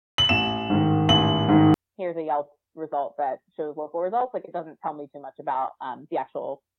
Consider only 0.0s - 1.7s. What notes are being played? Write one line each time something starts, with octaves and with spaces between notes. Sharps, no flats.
F#7
A1 E7
G#2 D#3
A1 F#7
G#2 D#3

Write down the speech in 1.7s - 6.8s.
here's a Yelp result that shows local results. Like it doesn't tell me too much about um, the actual